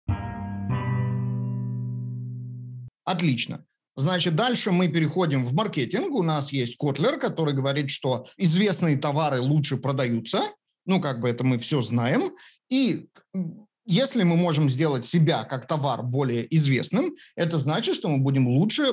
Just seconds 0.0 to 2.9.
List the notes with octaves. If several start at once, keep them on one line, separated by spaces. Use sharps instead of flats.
G2 A#3
B2 G3